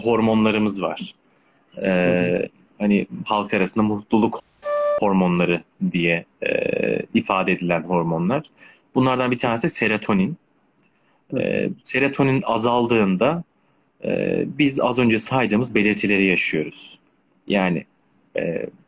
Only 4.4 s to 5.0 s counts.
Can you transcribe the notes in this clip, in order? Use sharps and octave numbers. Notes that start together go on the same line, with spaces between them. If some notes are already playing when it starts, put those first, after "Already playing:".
D5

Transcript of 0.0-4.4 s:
hormonlarımız var. E, hani halk arasında mutluluk